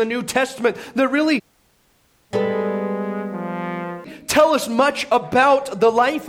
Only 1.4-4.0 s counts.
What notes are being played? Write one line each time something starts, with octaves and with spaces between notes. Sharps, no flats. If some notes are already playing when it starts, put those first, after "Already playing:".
G3 G#3 B3 A4
F3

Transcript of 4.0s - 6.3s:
tell us much about the life